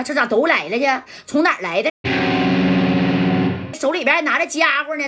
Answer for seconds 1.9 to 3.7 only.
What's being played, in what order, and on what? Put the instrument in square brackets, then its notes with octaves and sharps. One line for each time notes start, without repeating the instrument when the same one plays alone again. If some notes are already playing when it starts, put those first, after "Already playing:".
[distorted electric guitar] F#2 C3